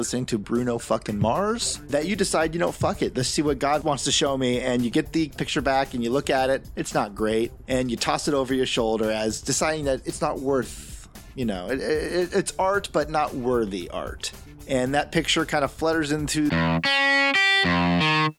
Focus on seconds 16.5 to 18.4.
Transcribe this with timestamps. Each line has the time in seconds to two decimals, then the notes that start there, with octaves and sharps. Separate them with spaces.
16.52 E2
16.85 C#4
17.35 G4
17.64 F2
18.01 D#3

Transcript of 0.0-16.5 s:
listening to Bruno fucking Mars that you decide, you know, fuck it. Let's see what God wants to show me. And you get the picture back and you look at it. It's not great. And you toss it over your shoulder as deciding that it's not worth, you know, it, it, it's art, but not worthy art and that picture kind of flutters into